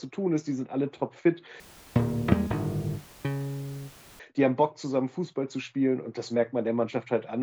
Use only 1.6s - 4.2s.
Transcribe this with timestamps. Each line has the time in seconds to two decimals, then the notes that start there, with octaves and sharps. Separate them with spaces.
1.95 D1 A#2
2.31 E2 G3 G#3 A#3
2.50 G1 A2 D3 D#3
3.25 C#3